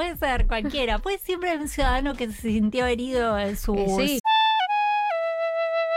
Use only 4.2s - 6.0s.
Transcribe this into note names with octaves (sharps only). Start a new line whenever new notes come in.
A5
F#5
G#5
E5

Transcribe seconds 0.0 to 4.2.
Puede ser cualquiera. Puede siempre haber un ciudadano que se sintió herido en su Eh, sí.